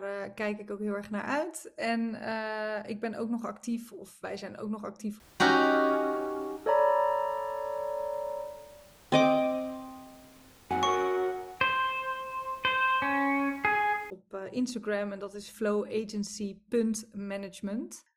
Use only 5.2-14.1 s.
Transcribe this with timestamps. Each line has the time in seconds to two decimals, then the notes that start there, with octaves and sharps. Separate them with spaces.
5.40 C#4 D#4 F#4 G4
6.66 A4 C#5 D5 A#5 B5
9.12 C4 D#5 D6
10.71 D#2 C3 F#3 F#5 G#5
10.83 F#4 A#4 C#5 C#6
11.61 C5
12.65 C5
13.02 C#4
13.65 G#4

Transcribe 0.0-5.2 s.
uh, kijk ik ook heel erg naar uit. En uh, ik ben ook nog actief, of wij zijn ook nog actief